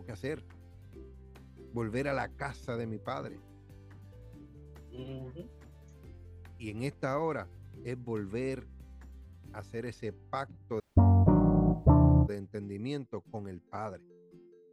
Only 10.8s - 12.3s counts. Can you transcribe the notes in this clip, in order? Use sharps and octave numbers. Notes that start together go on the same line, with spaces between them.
F#2 A#3
A1 D#3 F#3 D4
D#2 C3 E3 D4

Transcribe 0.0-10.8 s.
que hacer, volver a la casa de mi padre. Y en esta hora es volver a hacer ese pacto